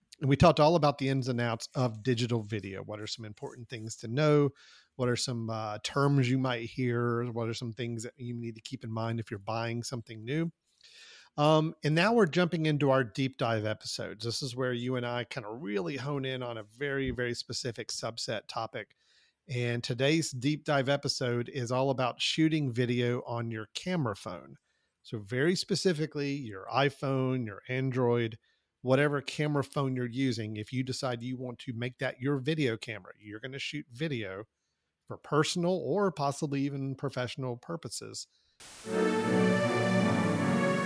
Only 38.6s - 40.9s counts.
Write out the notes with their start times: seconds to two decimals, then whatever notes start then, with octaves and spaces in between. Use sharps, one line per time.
38.83 A2 F#3 A#3 D#4 A4
39.21 B2 F#3 A3 D5
39.59 A#2 F#3 B3
39.97 G#2 E3 A3 C#4
40.35 C#3 F#3 A#3 C#5